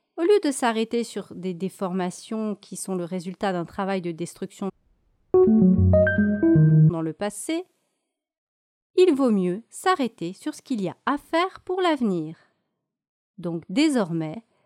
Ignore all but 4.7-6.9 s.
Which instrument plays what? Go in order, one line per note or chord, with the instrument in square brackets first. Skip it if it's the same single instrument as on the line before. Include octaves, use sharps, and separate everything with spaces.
[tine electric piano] F#4
A3
F#3
F#2
D#5
G6
G#3
E4
D#3
D#3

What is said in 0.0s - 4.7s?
au lieu de s'arrêter sur des déformations qui sont le résultat d'un travail de destruction